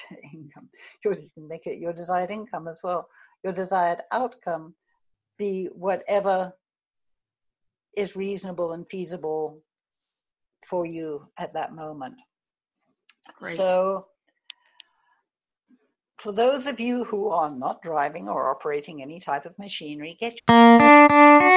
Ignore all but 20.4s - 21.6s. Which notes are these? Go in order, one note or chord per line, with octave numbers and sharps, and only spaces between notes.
A#3
D4
D4
F#4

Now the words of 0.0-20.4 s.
income. You can make it your desired income as well. Your desired outcome be whatever is reasonable and feasible for you at that moment. Great. So for those of you who are not driving or operating any type of machinery, get